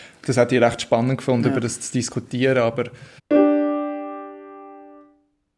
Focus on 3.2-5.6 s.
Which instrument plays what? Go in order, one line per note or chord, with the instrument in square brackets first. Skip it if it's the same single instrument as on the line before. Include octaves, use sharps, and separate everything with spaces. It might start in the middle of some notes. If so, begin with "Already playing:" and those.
[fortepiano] D4 G4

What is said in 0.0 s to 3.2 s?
Das hätte ich recht spannend gefunden, ja. über das zu diskutieren, aber